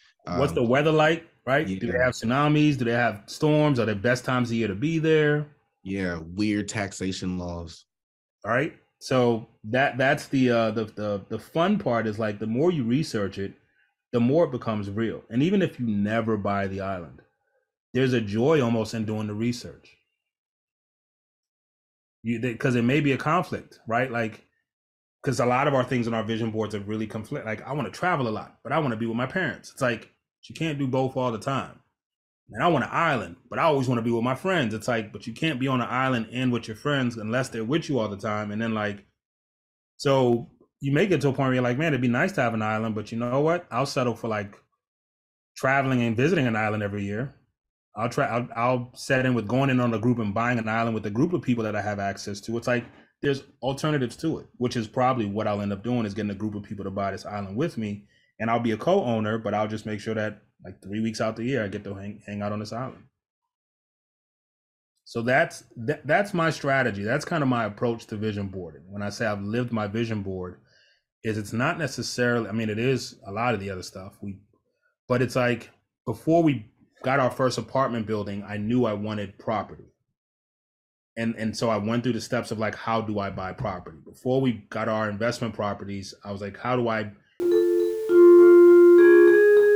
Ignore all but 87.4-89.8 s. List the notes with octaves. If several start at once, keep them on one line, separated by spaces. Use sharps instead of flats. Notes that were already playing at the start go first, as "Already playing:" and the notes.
Already playing: F4
A4
A4
F4
F4
F4
G#4
G#4
G#4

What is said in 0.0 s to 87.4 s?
What's um, the weather like, right? Yeah. Do they have tsunamis? Do they have storms? Are the best times of year to be there? Yeah, weird taxation laws. All right. So that that's the uh the the the fun part is like the more you research it, the more it becomes real. And even if you never buy the island, there's a joy almost in doing the research. Because it may be a conflict, right? Like, because a lot of our things on our vision boards are really conflict. Like, I want to travel a lot, but I want to be with my parents. It's like you can't do both all the time. And I want an island, but I always want to be with my friends. It's like, but you can't be on an island and with your friends unless they're with you all the time. And then like, so you may get to a point where you're like, man, it'd be nice to have an island, but you know what? I'll settle for like traveling and visiting an island every year. I'll try. I'll, I'll set in with going in on a group and buying an island with a group of people that I have access to. It's like there's alternatives to it, which is probably what I'll end up doing is getting a group of people to buy this island with me, and I'll be a co-owner, but I'll just make sure that like three weeks out the year I get to hang, hang out on this island. So that's that, that's my strategy. That's kind of my approach to vision boarding. When I say I've lived my vision board, is it's not necessarily. I mean, it is a lot of the other stuff we, but it's like before we got our first apartment building, I knew I wanted property, and and so I went through the steps of like how do I buy property. Before we got our investment properties, I was like, how do I